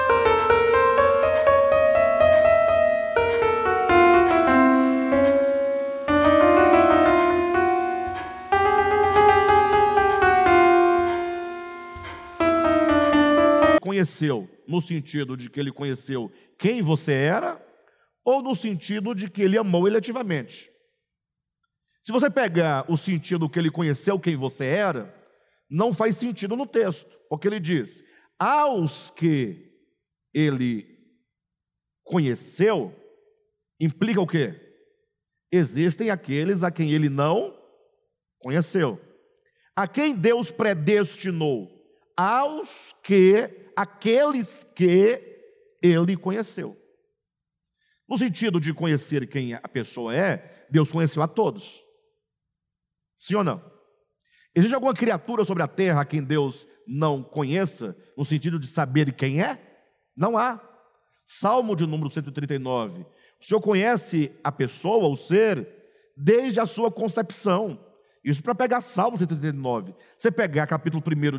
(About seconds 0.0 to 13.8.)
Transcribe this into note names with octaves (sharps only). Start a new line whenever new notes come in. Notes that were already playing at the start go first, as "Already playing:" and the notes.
Already playing: C5 D5
A#4
A4
A#4
C5
C#5
D#5
C#5
D#5
E5
D#5
E5
D#5
A#4
A4
F#4
F4
F#4
E4
C4
C#4
D4
D#4
F4
F#4
E4
D#4
F4
F4
F#4
G4
G#4
G4
G#4
G4
G#4
G4
G#4
G#4
G4
F#4
F4
E4
D#4
D4
D4
E4
D#4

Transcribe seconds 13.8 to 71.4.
conheceu, no sentido de que ele conheceu quem você era, ou no sentido de que ele amou eletivamente. Se você pegar o sentido que ele conheceu quem você era, não faz sentido no texto, porque ele diz: aos que ele conheceu, implica o quê? Existem aqueles a quem ele não conheceu. A quem Deus predestinou? Aos que, aqueles que ele conheceu. No sentido de conhecer quem a pessoa é, Deus conheceu a todos. Sim ou não? Existe alguma criatura sobre a terra a quem Deus não conheça, no sentido de saber quem é? Não há. Salmo de número 139. O Senhor conhece a pessoa, o ser, desde a sua concepção. Isso para pegar Salmo 139. Você pegar capítulo 1